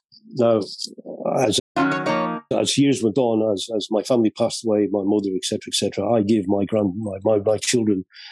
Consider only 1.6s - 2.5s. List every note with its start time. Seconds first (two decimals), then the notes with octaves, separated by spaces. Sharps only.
1.76 D#3 F#3 C#4 F4
1.92 C#5
2.06 F3 A#3 D#4 C#5